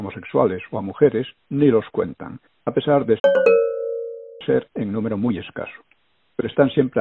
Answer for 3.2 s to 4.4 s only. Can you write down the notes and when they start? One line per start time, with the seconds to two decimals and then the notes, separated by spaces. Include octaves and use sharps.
3.24 C#5
3.35 C5
3.46 A#4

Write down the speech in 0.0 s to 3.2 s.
homosexuales o a mujeres ni los cuentan, a pesar de